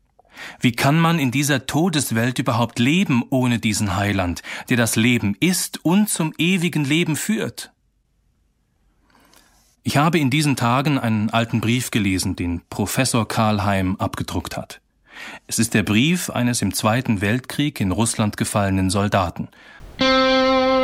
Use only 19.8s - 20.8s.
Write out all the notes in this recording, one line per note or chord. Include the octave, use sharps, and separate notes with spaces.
C4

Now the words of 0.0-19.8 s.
Wie kann man in dieser Todeswelt überhaupt leben ohne diesen Heiland, der das Leben ist und zum ewigen Leben führt? Ich habe in diesen Tagen einen alten Brief gelesen, den Professor Karlheim abgedruckt hat. Es ist der Brief eines im Zweiten Weltkrieg in Russland gefallenen Soldaten,